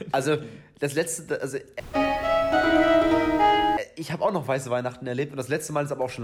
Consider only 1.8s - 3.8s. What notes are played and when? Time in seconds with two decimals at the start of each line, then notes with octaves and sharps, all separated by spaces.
1.94 C#4 D#5
2.23 E5
2.52 D#4 F#5
2.63 E4
2.75 D#4
2.81 E5
3.01 E4
3.11 D#4 A#4
3.39 G#4